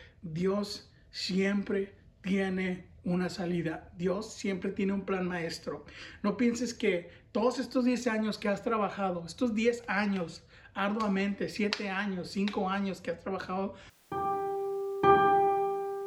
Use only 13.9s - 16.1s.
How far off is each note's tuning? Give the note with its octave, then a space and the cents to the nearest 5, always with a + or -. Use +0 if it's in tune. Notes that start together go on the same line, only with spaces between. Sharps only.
G4 +10
G4 +15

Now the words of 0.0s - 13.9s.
Dios siempre tiene una salida. Dios siempre tiene un plan maestro. No pienses que todos estos 10 años que has trabajado, estos 10 años arduamente, 7 años, 5 años que has trabajado